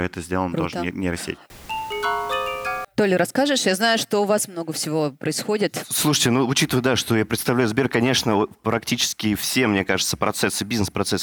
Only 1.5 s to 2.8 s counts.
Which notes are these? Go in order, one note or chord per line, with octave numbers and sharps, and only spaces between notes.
A5 F7
G#4 C#7
F5 A#5 B5 C#6 E6 F#6
C5 D6 D#6 A6 D#7 F#7
D7 F7
F#5 D6 F6 G#6 D#7